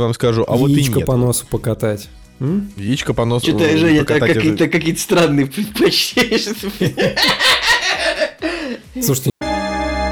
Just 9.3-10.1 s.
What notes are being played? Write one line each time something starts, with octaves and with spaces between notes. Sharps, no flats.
C2 D4 D#4 G#5 A6 C7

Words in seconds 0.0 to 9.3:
вам скажу? А вот и яичко нет. по носу покатать? М? Яичко по носу. Что-то, э, Женя, какие-то, какие-то странные предпочтения. Слушайте,